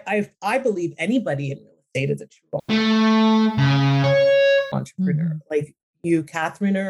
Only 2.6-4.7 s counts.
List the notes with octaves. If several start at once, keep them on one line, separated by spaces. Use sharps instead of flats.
A3
C#3
C#5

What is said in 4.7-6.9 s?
entrepreneur. Mm-hmm. Like you, Catherine, are